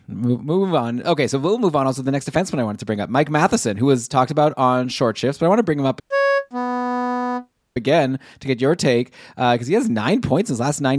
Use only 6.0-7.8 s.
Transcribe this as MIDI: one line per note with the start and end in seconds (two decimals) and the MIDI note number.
6.12 6.38 73
6.53 7.37 59